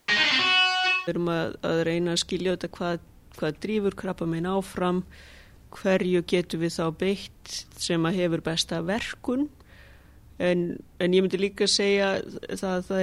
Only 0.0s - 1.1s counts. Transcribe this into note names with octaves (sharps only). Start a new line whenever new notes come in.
G#3
D#4
D4
C4
F#4